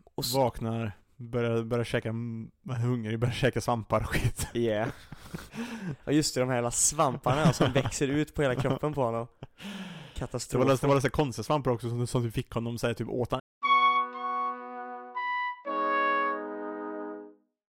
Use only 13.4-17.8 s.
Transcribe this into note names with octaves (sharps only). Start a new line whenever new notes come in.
B3 F#4 C#6
C#6
B5
G#3 B3 D#4 C#5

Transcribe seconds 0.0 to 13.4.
och vaknar, börjar, börjar käka, m- hungrig, börjar käka svampar och skit. Yeah. Ja just det, de här jävla svamparna som växer ut på hela kroppen på honom. Det Katastrof. var, det var så konstiga svampar också som, som fick honom såhär typ, åt han